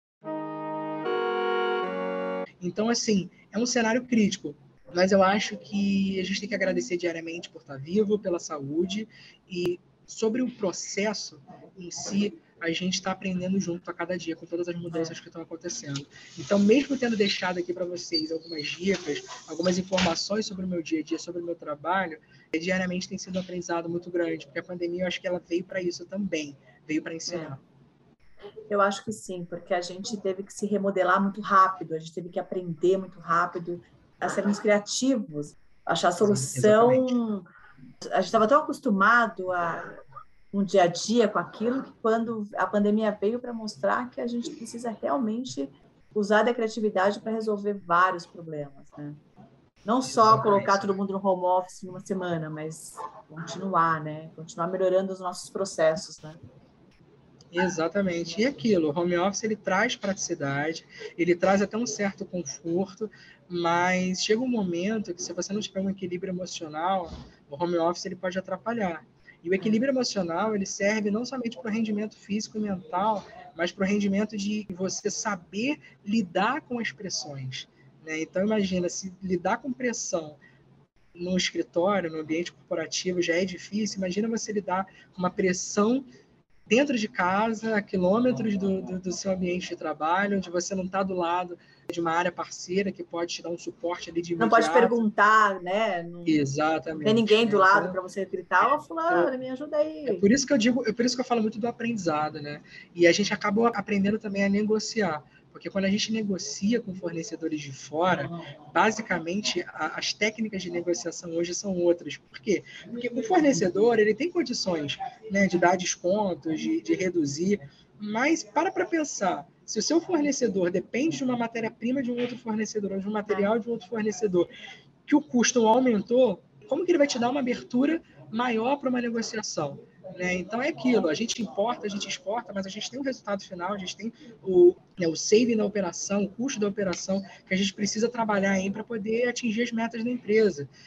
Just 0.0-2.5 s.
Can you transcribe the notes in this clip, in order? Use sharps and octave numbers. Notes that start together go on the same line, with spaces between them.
D#3 G#3 D#4
G#3 B3 F#4 A#4
F#3 A#3 C#4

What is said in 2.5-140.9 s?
Então, assim, é um cenário crítico. Mas eu acho que a gente tem que agradecer diariamente por estar vivo, pela saúde e sobre o processo em si, a gente está aprendendo junto a cada dia com todas as mudanças que estão acontecendo. Então, mesmo tendo deixado aqui para vocês algumas dicas, algumas informações sobre o meu dia a dia, sobre o meu trabalho, diariamente tem sido um aprendizado muito grande, porque a pandemia eu acho que ela veio para isso também, veio para ensinar. Eu acho que sim, porque a gente teve que se remodelar muito rápido, a gente teve que aprender muito rápido, a sermos criativos, achar solução. Sim, a gente estava tão acostumado a um dia a dia com aquilo que quando a pandemia veio para mostrar que a gente precisa realmente usar da criatividade para resolver vários problemas, né? Não só colocar todo mundo no home office em uma semana, mas continuar, né? Continuar melhorando os nossos processos, né? Exatamente. E aquilo, o home office ele traz praticidade, ele traz até um certo conforto, mas chega um momento que se você não tiver um equilíbrio emocional, o home office ele pode atrapalhar. E o equilíbrio emocional ele serve não somente para o rendimento físico e mental, mas para o rendimento de você saber lidar com as pressões. Né? Então, imagina, se lidar com pressão no escritório, no ambiente corporativo já é difícil, imagina você lidar com uma pressão dentro de casa, a quilômetros do, do, do seu ambiente de trabalho, onde você não está do lado de uma área parceira que pode te dar um suporte ali de imediato. Não pode perguntar, né? Não Exatamente. Tem ninguém do lado então, para você gritar, ó, oh, fulano, é, me ajuda aí. É por isso que eu digo, é por isso que eu falo muito do aprendizado, né? E a gente acabou aprendendo também a negociar. Porque quando a gente negocia com fornecedores de fora, basicamente a, as técnicas de negociação hoje são outras. Por quê? Porque o fornecedor ele tem condições né, de dar descontos, de, de reduzir, mas para para pensar, se o seu fornecedor depende de uma matéria-prima de um outro fornecedor, ou de um material de um outro fornecedor, que o custo aumentou, como que ele vai te dar uma abertura maior para uma negociação? Né? Então é aquilo, a gente importa, a gente exporta, mas a gente tem o resultado final, a gente tem o, né, o saving da operação, o custo da operação que a gente precisa trabalhar para poder atingir as metas da empresa.